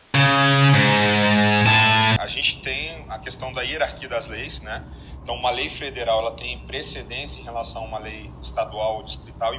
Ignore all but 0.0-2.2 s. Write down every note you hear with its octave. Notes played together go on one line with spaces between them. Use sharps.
C#3
G#2
A2 A5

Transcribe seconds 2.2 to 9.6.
A gente tem a questão da hierarquia das leis, né? Então, uma lei federal ela tem precedência em relação a uma lei estadual, distrital e